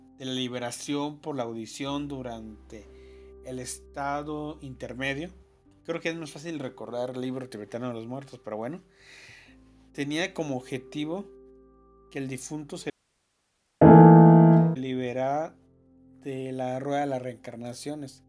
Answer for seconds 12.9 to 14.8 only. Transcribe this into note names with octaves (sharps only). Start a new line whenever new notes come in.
E3 A3 A#3 D#4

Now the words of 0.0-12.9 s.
de la liberación por la audición durante el estado intermedio, creo que es más fácil recordar el libro tibetano de los muertos, pero bueno, tenía como objetivo que el difunto se